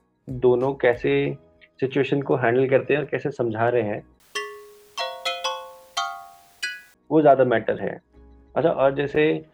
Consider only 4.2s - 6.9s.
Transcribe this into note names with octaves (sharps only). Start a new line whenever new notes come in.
G#4 C#6 A6 B6 F7
C5 E5 F5 A#5 C#6
C5 F5 E6 C7 D#7 G7
C5 A5 C6 C#6
F5 G5 C#6 D#6 F6
F#6 G#6 B6 D#7 F#7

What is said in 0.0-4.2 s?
दोनों कैसे सिचुएशन को हैंडल करते हैं और कैसे समझा रहे हैं,